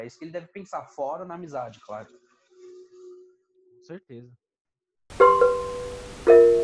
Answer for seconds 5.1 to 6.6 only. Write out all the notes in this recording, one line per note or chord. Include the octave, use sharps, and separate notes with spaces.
G4 B4 C6
B4
F4 A#4 E5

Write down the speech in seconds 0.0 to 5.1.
É isso que ele deve pensar, fora na amizade, claro. Certeza.